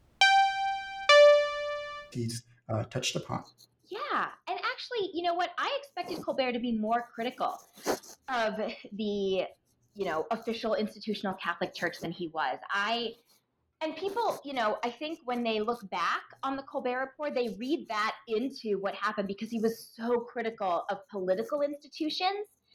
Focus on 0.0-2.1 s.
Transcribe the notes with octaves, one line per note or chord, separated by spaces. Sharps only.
G5
D5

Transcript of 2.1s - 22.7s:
he's touched upon. Yeah. And actually, you know what? I expected Colbert to be more critical of the, you know, official institutional Catholic Church than he was. I and people, you know, I think when they look back on the Colbert Report, they read that into what happened because he was so critical of political institutions.